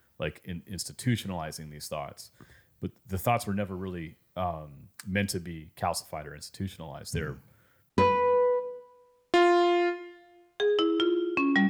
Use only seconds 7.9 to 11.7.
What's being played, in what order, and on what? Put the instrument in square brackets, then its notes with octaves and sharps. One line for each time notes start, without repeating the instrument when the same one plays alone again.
[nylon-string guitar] B4
[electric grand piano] F4
[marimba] G#4
E4
F4
C#4
G3